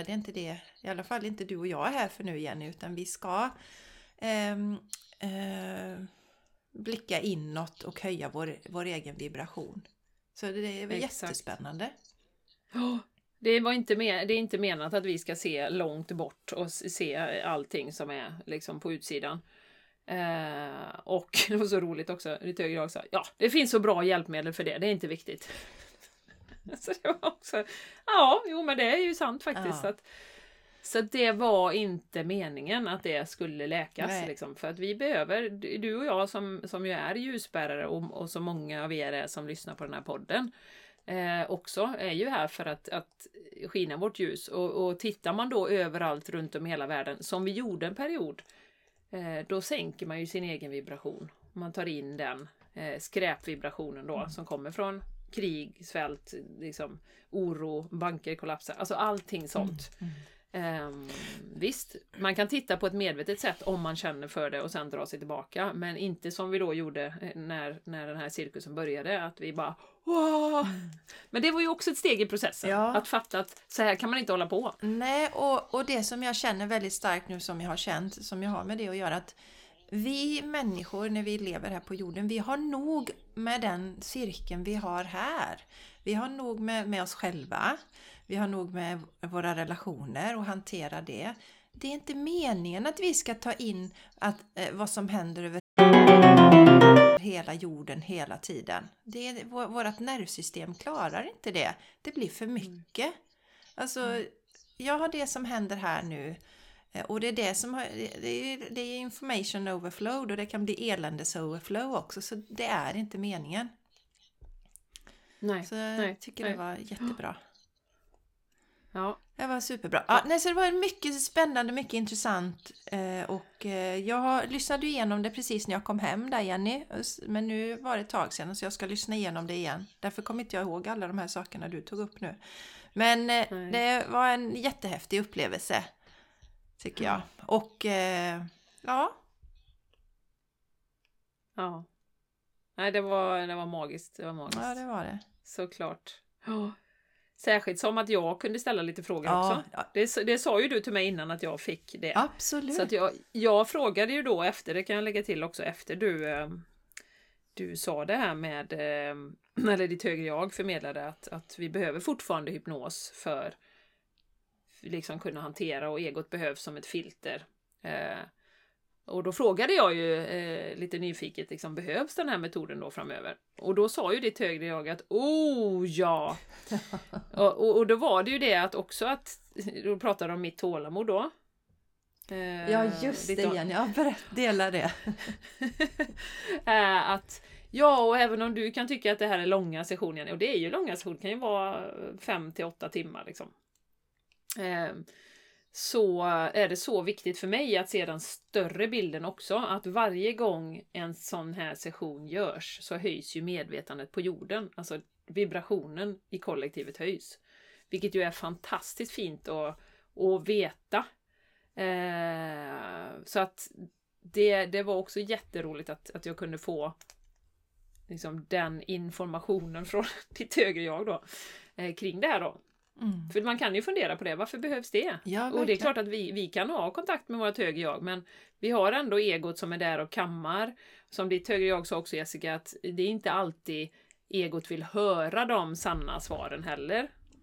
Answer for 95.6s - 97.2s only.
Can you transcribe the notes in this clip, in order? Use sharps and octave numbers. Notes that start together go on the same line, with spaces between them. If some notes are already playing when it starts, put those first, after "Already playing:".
F#3 G4
B3 G#4
F#3 G4
C3 F#4
F2 F4
E3 E4
C3 F4
C3 A#4
D5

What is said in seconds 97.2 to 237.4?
hela jorden hela tiden. Det är, vår, vårt nervsystem klarar inte det. Det blir för mycket. Alltså, jag har det som händer här nu eh, och det är det som har, det är, det är information overflow och det kan bli eländes overflow också så det är inte meningen. Nej, Så jag nej, tycker nej. det var jättebra. Ja, Det var superbra. Ja, nej, så det var mycket spännande, mycket intressant eh, och eh, jag lyssnade igenom det precis när jag kom hem där Jenny. Men nu var det ett tag sedan så jag ska lyssna igenom det igen. Därför kommer inte jag ihåg alla de här sakerna du tog upp nu. Men eh, Nej. det var en jättehäftig upplevelse. Tycker jag. Och ja, ja. Nej, det var, det var magiskt. Det var magiskt. ja, det var det. Såklart. Ja. Särskilt som att jag kunde ställa lite frågor Ja, också. ja. Det, det sa ju du till mig innan att jag fick det. Absolut. Så att jag, jag frågade ju då efter, det kan jag lägga till också, efter du, eh, du sa det här med, eh, eller ditt högre jag förmedlade att, att vi behöver fortfarande hypnos för liksom kunna hantera och egot behövs som ett filter. Eh, och då frågade jag ju eh, lite nyfiket, liksom, behövs den här metoden då framöver? Och då sa ju ditt högre jag att oh ja! och, och, och då var det ju det att också att, då pratade de om mitt tålamod då. Eh, Ja, just det igen. Jag berätt, delar det. Eh, att ja, och även om du kan tycka att det här är långa sessioner, och det är ju långa sessioner, det kan ju vara fem till åtta timmar liksom. Så är det så viktigt för mig att se den större bilden också, att varje gång en sån här session görs så höjs ju medvetandet på jorden, alltså vibrationen i kollektivet höjs. Vilket ju är fantastiskt fint att, att veta. Eh, så att det, det var också jätteroligt att, att jag kunde få liksom, den informationen från ditt högre jag då, eh, kring det här då. Mm. För man kan ju fundera på det, varför behövs det? Ja, och det är klart att vi, vi kan ha kontakt med vårt högre jag, men vi har ändå egot som är där och kammar. Som ditt högre jag sa också Jessica, att det är inte alltid egot vill höra de sanna svaren heller.